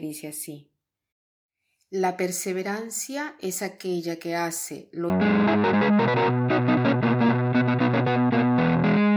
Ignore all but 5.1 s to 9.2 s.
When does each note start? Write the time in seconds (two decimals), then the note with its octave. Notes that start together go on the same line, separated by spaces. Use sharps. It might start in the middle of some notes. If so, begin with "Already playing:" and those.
Already playing: F#2
5.21 G#3
5.46 G#2 E4 G#4
5.64 F#4 A#4
5.73 G#3
5.81 G#4 B4
5.99 B2 A#4
6.08 B4
6.16 F#4 A#4
6.25 B2
6.50 B2 D#4 F#4
6.68 B3 D#4
6.77 B2
6.85 A#3 C#4
7.02 B2 A#3
7.21 A#3
7.28 B2
7.54 B2 B3
7.68 B3
7.80 B2 B3 D#4
7.93 A#3 C#4
8.06 B2 B3
8.32 B2 A#3
8.58 E2 B3
8.84 G#3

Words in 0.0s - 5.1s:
dice así La perseverancia es aquella que hace lo